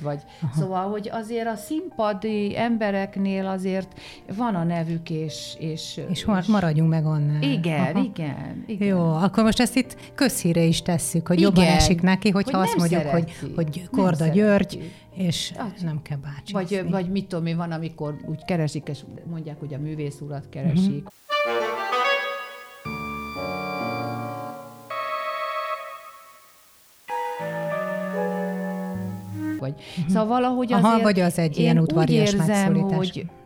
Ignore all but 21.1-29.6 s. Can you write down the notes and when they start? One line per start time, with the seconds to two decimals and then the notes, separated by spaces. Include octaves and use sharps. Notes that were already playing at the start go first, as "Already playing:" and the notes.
21.30 D5
21.46 A#2
21.60 A3
21.77 G4
21.92 B3
22.05 C#5
22.85 D2 D6
23.35 F#2 D3 C#4
23.79 A#2 A#3 F5
24.90 C#5 D#5 E5 C#6
27.10 B4 G#5 A#5
27.40 E3 A3 D5
27.71 F#3 D#5 D6
28.13 G#4 B4 G#5
28.95 G#2
29.32 D#4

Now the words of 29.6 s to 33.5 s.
vagy... Uh-huh. Szóval valahogy azért... Aha, vagy az egy ilyen úgy érzem, hogy,